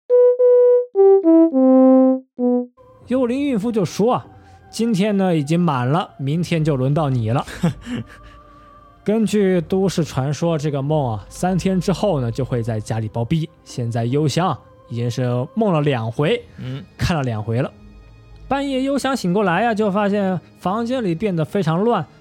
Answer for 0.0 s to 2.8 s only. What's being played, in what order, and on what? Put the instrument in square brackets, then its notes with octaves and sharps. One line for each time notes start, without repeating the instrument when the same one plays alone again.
[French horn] B4
B4
G4
E4
C4
B3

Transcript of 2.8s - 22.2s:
幽灵孕妇就说啊，今天呢已经满了，明天就轮到你了。根据都市传说，这个梦啊，三天之后呢就会在家里暴毙。现在幽香啊已经是梦了两回，嗯，看了两回了。半夜幽香醒过来呀、就发现房间里变得非常乱，